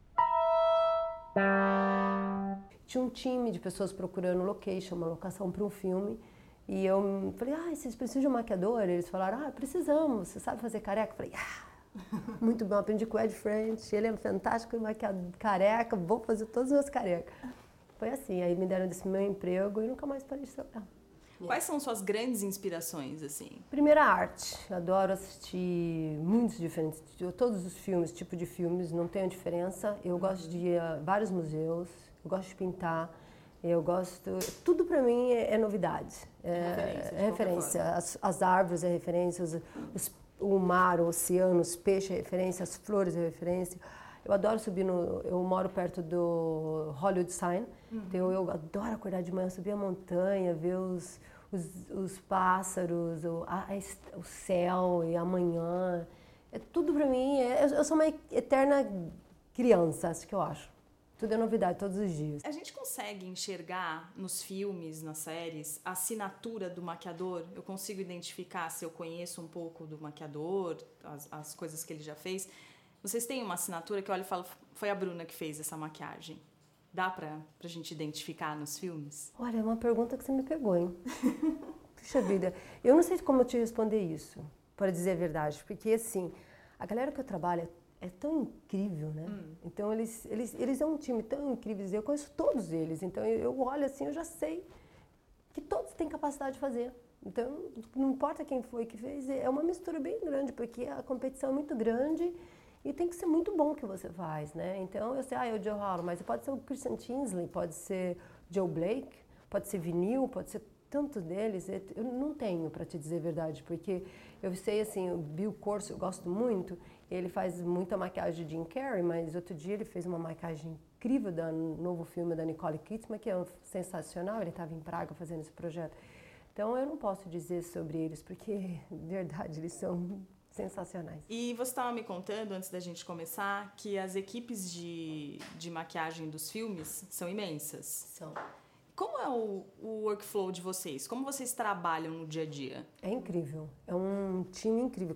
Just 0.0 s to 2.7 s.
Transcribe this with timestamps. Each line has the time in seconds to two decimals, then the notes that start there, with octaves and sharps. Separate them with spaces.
0.18 E5 A#5 B5
1.36 G3 A#3 B3